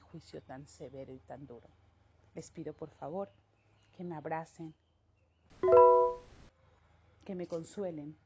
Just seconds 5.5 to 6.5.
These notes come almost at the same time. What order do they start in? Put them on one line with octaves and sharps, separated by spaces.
F#4 E5 B4 B5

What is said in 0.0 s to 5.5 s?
juicio tan severo y tan duro. Les pido por favor que me abracen,